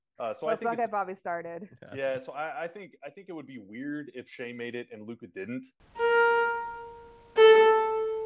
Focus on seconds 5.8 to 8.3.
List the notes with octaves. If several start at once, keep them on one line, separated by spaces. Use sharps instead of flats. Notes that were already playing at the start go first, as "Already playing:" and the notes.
A#4
A4